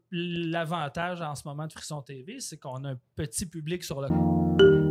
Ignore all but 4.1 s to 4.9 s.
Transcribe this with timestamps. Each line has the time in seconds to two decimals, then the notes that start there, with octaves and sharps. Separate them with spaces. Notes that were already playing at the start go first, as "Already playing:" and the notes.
Already playing: F2 D#3 A#3 F4
4.59 D#2 D#3 G3 G4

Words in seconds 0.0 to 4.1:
L'avantage en ce moment de Frisson TV, c'est qu'on a un petit public sur le